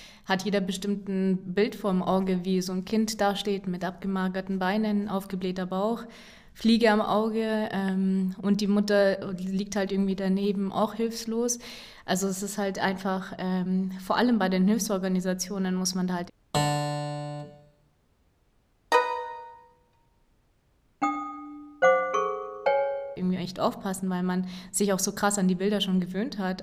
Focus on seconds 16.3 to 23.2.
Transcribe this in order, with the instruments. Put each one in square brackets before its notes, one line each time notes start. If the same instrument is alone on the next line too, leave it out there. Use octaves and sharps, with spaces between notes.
[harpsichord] D3
[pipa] B4 D#5 A#5
[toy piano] D4 G5 D#6
C5 F#5 D6
G#4 A4 C#6
B4 C#5 G5 G#5